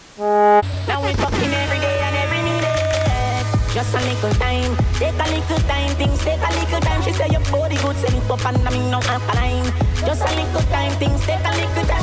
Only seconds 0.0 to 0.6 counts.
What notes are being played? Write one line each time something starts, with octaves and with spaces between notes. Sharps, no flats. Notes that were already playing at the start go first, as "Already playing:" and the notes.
G#3